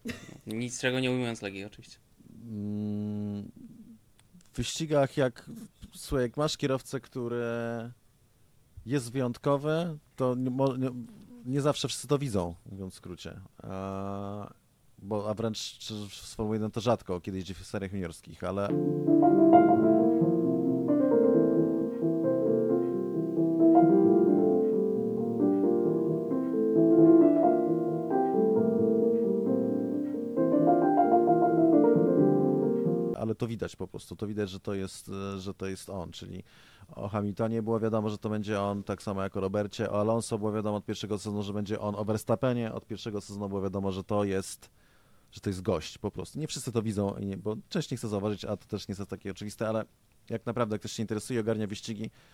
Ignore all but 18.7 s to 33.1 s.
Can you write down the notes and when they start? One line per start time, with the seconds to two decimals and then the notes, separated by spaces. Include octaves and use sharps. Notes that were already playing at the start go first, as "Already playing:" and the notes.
Already playing: D3 F3 C4
18.85 D3
19.07 D4 E4 E5
19.22 F4 F5
19.30 G3
19.37 E4 E5
19.53 A2 F4 F5
19.68 F4 F5
19.75 A2
19.83 E4 E5
19.99 A#3
20.21 F3
20.44 C3
20.66 C3
20.88 D4 D5
21.00 C4 C5
21.11 A3 A#3 A#4
21.22 C4 C5
21.34 E3
21.56 E3
21.79 A#3
22.02 E3
22.23 C3 C4 C5
22.42 A4
22.46 C3 A#3 A#4
22.69 C4 F4
22.92 G3
23.14 E3
23.36 E3
23.59 A#3 E4 E5
23.74 F4 F5
23.82 F3
23.89 G3 G4
24.04 A2 F4
24.16 F4
24.27 G3 D4 G4
24.38 A3 A4
24.49 C4
24.73 G3
24.95 A#2
25.17 A#2
25.39 G3 D4 G4
25.63 A#3 F4
25.85 E3 E4
26.08 E3
26.31 C4
26.53 A3
26.75 E3 E4
26.91 F4
26.98 E3 E4
27.05 F4
27.21 D4 E4 E5
27.36 E5
27.43 A#3 F4 F5
27.66 E3
27.88 E3
28.10 C4 G4 G5
28.33 G3 A3 A4
28.56 A2 A#3 A#4
28.78 A2
29.02 A#3
29.24 G3
29.46 A#2 C4 C5
29.69 D4
29.91 D4
30.14 A#3
30.37 E3 C4 C5
30.52 D4 D5
30.59 E3
30.67 F4 F5
30.82 D4 G4 G5
30.97 F4 F5
31.04 A#3
31.11 F4 F5
31.27 E3 F4 F5
31.42 F4 F5
31.50 E3
31.57 E4 E5
31.72 A3 D4 D5
31.84 A#3 A#4
31.95 F3 A#3 A#4
32.06 C4 C5
32.17 D3 G3 G4
32.40 C4
32.62 A#3
32.85 F3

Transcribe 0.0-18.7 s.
No, nic czego nie ujmując Legii oczywiście. Mm, w wyścigach, jak, słuchaj, jak masz kierowcę, który jest wyjątkowy, to nie, nie, nie zawsze wszyscy to widzą, mówiąc w skrócie. A, bo, a wręcz 1 to rzadko, kiedy jeździ w seriach juniorskich, ale,